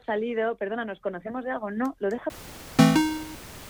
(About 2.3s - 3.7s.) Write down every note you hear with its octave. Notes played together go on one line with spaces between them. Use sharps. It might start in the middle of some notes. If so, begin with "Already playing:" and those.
E3 A3 C4
D#4